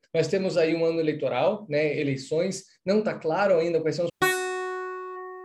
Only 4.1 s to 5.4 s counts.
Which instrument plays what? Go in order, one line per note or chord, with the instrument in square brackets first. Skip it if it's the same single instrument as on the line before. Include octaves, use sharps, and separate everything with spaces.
[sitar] F#4